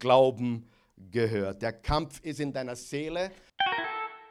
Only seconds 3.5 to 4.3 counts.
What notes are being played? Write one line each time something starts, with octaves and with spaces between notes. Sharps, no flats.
G5
F#4
A#4
E4
A4